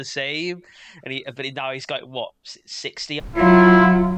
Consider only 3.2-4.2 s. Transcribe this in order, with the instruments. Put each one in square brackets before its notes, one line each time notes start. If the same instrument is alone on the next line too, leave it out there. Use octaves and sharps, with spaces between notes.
[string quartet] F#3 [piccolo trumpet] E4 [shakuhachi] F4